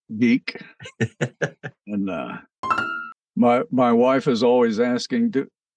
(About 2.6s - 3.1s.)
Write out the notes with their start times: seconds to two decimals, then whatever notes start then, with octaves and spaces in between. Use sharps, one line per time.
2.63 C6
2.71 E6
2.78 F6